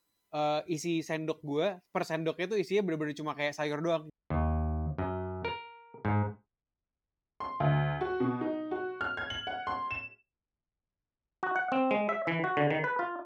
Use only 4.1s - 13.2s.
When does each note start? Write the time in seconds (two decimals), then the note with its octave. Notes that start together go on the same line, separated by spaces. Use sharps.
4.30 D#2
4.98 F#2
5.45 A#4
6.05 G#2
7.40 C6
7.60 D2
8.01 F#4
8.20 B2
8.41 D#4
8.71 F#4
9.01 F6
9.17 G#6
9.30 F#7
9.47 F#5
9.67 C6
9.91 E7
11.43 F#4
11.56 F#5
11.72 C4
11.91 G#3
12.09 E5
12.27 E3
12.44 F#4
12.57 D3
12.70 D#3
12.84 B4
12.99 F4